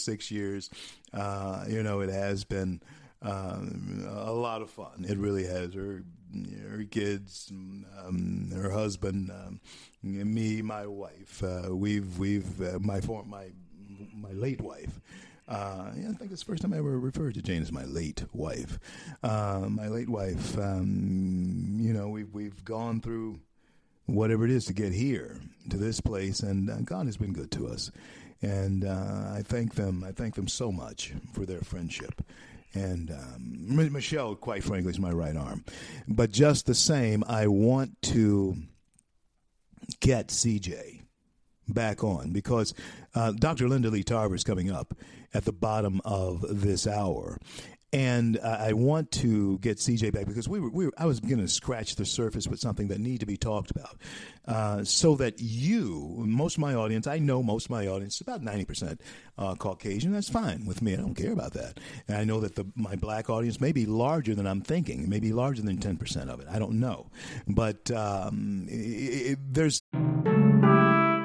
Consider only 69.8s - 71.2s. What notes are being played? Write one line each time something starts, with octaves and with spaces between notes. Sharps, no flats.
E2 C3 D#3
C#3 F#3 G#3 A3 A4
E4 G4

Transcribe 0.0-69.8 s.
six years, uh, you know, it has been um, a lot of fun. It really has. Her, her kids, um, her husband, um, me, my wife. Uh, we've, we've, uh, my form, my, my late wife. Uh, yeah, I think it's the first time I ever referred to Jane as my late wife. Uh, my late wife. Um, you know, we've we've gone through whatever it is to get here to this place, and uh, God has been good to us. And uh, I thank them. I thank them so much for their friendship. And um, Michelle, quite frankly, is my right arm. But just the same, I want to get CJ back on because uh, Dr. Linda Lee Tarver is coming up at the bottom of this hour. And uh, I want to get CJ back because we were, we were I was going to scratch the surface with something that need to be talked about, uh, so that you, most of my audience, I know most of my audience, about ninety percent uh, Caucasian. That's fine with me. I don't care about that. And I know that the my black audience may be larger than I'm thinking, maybe larger than ten percent of it. I don't know, but um, it, it, there's